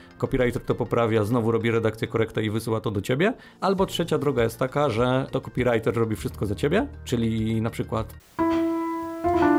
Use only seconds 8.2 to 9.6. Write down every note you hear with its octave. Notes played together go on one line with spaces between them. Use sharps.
E4
F4
E4
D4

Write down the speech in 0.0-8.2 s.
copywriter to poprawia, znowu robi redakcję korektę i wysyła to do ciebie. Albo trzecia droga jest taka, że to copywriter robi wszystko za ciebie, czyli na przykład